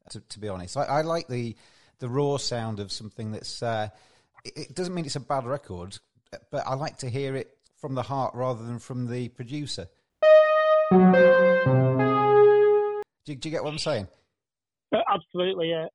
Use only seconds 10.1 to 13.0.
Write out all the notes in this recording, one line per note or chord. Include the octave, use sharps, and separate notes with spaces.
D#5
F#3
C5
C3
G#4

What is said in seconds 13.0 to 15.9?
Do, do you get what I'm saying? Uh, absolutely, yeah.